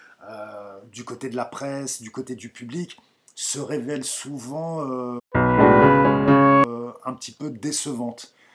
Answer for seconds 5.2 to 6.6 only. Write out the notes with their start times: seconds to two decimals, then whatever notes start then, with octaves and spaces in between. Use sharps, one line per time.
5.34 B1 B4
5.58 A2 G#3 D4 F#4
5.82 C#3
6.04 G#3 C#4
6.27 C#3 C#5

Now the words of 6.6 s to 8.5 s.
un petit peu décevantes.